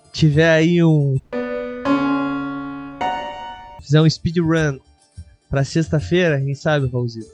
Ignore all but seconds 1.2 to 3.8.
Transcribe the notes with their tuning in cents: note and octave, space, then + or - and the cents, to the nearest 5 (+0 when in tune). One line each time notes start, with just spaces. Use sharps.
B3 +0 D5 +0
D3 -35 C#4 +5 C6 +0
D5 +0 F#5 +0 A#5 +0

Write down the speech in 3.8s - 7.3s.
fizer um speedrun pra sexta-feira, quem sabe, Raulzito?